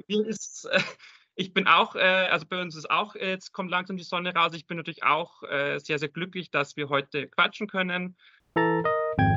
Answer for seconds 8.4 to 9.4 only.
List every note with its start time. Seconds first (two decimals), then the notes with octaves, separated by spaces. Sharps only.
8.56 E3 A4 A#5 A6
8.84 A#4 D#5
9.18 G#1 F2 G5 G#6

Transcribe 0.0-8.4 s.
Ist, äh, ich bin auch, äh, also bei uns ist auch, äh, jetzt kommt langsam die Sonne raus. Ich bin natürlich auch äh, sehr, sehr glücklich, dass wir heute quatschen können.